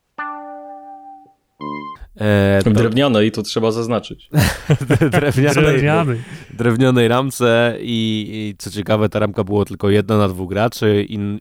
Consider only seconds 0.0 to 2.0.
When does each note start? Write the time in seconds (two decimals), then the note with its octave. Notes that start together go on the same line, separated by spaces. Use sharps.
0.18 D4 D5 G5
1.61 D2 B5 C6